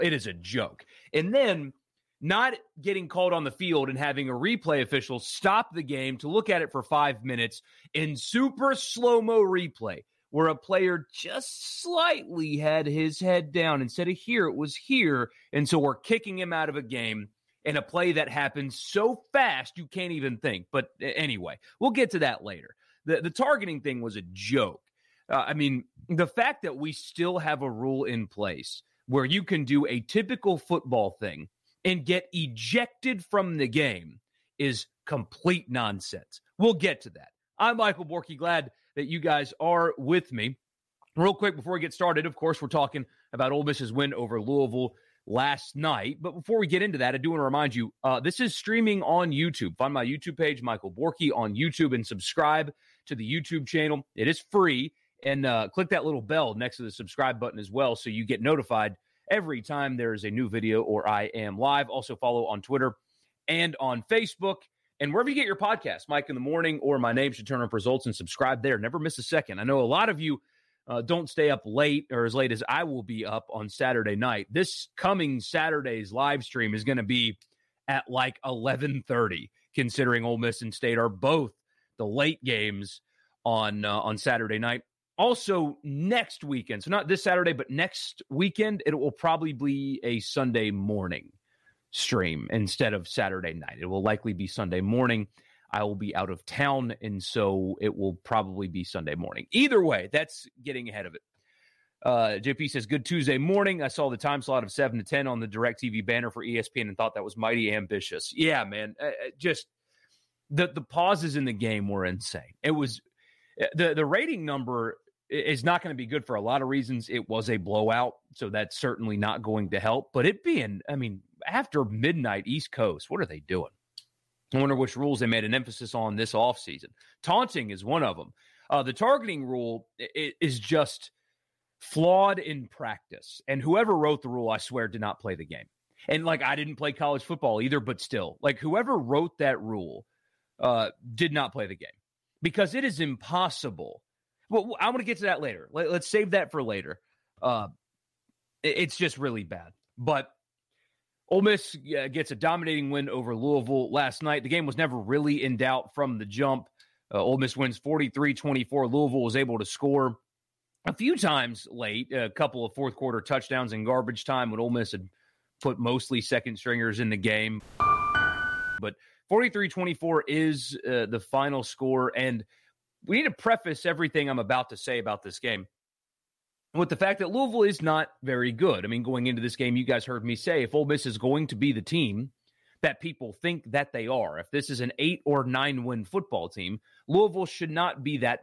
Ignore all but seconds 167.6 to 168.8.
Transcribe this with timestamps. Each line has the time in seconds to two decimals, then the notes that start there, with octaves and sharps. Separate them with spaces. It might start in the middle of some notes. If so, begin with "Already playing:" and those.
167.80 D6
168.15 F#6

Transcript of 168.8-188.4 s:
But 43 24 is uh, the final score. And we need to preface everything I'm about to say about this game with the fact that Louisville is not very good. I mean, going into this game, you guys heard me say if Ole Miss is going to be the team that people think that they are. If this is an eight or nine win football team, Louisville should not be that